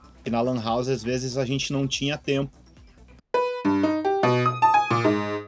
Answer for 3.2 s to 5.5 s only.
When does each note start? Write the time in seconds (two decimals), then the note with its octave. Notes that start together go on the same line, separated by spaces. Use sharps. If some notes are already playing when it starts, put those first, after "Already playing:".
3.34 B4
3.65 G2
3.83 D#4
4.05 G4
4.23 B2
4.46 D#6
4.62 A5
4.74 G#5
4.91 A#2
5.04 G#2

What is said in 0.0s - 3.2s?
Que na Lan House às vezes a gente não tinha tempo.